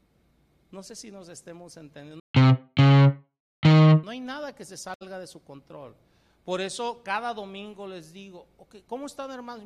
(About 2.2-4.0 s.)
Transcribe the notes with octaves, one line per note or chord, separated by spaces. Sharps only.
C3
C#3
D#3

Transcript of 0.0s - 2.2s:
No sé si nos estemos entendiendo.